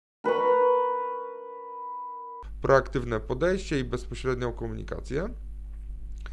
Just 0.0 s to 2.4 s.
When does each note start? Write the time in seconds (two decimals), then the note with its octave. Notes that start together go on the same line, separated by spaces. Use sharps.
0.24 A#4 B4 A#5 C#6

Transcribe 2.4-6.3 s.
proaktywne podejście i bezpośrednią komunikację.